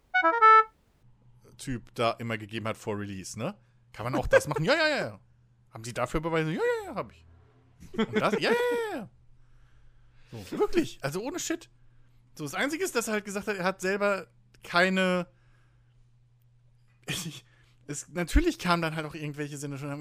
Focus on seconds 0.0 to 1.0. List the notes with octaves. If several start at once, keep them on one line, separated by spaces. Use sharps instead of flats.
F#5
E4
A#4
A4